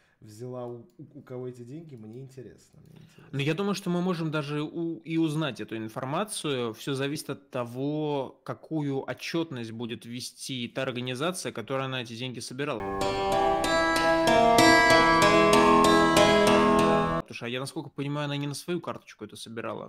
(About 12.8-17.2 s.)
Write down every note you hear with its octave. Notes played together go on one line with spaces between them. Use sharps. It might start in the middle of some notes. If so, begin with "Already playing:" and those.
Already playing: G2
G3
E3
E4
E3
A#3
E4
E3
G#3
E2
E4
G#3
E2
E3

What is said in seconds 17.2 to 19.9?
Потому что я, насколько понимаю, она не на свою карточку это собирала.